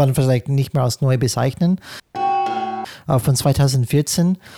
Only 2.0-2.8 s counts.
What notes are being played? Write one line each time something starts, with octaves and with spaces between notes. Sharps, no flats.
F#4 G5
A2